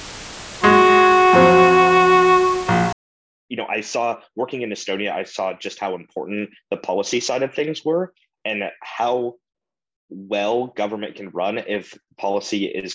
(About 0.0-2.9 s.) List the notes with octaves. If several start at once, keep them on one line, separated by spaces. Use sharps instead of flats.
G#3 F#4
F2 F#3 C4
A#1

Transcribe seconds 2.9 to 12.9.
you know, I saw working in Estonia, I saw just how important the policy side of things were and how well government can run if policy is